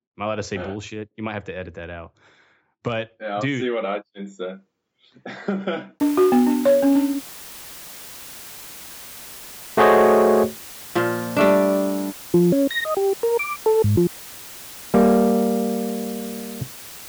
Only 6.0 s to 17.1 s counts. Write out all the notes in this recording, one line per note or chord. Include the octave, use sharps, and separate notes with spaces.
D4
F#4
B3
D4
C#5
C#4
D4
A3 F#4 G#4 C5 C#5 D#5
A#2 F3
G3 A3 D4
F3
C#4
A#6
D#5
G4
A#4
D6
A4
G#2
F3
G3 A#3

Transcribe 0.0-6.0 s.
am i allowed to say bullshit? You might have to edit that out. But yeah, I'll dude, see what iTunes said.